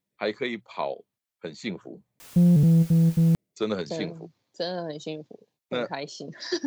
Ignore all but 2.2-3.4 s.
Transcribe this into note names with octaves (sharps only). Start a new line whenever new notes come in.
F3
D3
E3
E3
E3